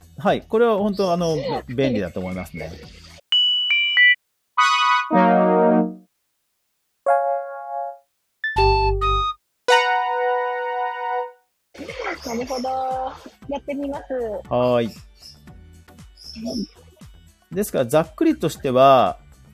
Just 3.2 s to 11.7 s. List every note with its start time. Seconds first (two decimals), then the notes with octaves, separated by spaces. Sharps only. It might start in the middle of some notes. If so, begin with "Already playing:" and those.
3.32 F#7
3.71 D7
3.97 B6
4.57 B5 C#6 D#6 F#6
5.10 F#3 A#3 D#4
7.06 C#5 F5 G#5
8.44 A6
8.56 G1 G4 A5
9.01 D#6
9.68 B4 F#5 A#5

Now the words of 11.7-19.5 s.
なるほど。やってみます。はい。ですから、ざっくりとしては、